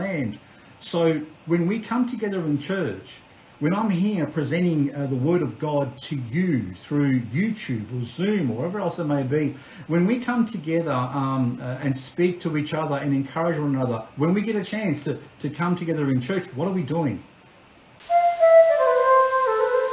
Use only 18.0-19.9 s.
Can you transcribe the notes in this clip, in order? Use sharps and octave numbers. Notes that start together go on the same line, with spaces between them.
F5
E5
D5
C5
B4
C5
A4
B4
C5